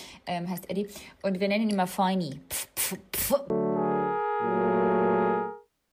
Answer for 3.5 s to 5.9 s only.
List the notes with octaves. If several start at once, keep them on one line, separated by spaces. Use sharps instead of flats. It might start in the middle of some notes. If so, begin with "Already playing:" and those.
Already playing: D3 F#3 A3
G#4 A#4
A#2 F#3 A3